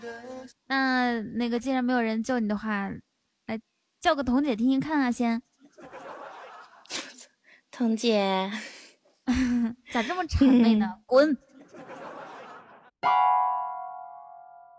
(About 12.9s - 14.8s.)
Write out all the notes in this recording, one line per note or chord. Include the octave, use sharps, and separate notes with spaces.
F5 F#5 G#5 B5 C#6 D6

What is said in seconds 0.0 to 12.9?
那那个，既然没有人救你的话，来叫个彤姐听听看啊！先，彤姐，咋这么谄媚呢？滚！